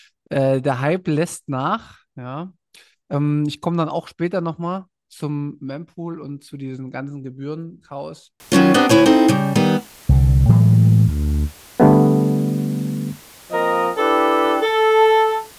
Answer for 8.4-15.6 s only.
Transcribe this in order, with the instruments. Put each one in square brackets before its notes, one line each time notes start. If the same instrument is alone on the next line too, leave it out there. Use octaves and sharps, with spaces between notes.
[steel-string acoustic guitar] D#3 F#3 C#4 F4
B3 C4 D4 G4 A#4
D2 E4 C#5 G#5
C4 D#4 E4 A4
C#3 G3
D#3 G3 B3
[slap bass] C2 D3
A2 E3 F#3 G#3
D2
[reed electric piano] D3 G3 A3 B3
[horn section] F3 A#3 C4 A#4 D#5
D4 E4 G4 A4 B4
A4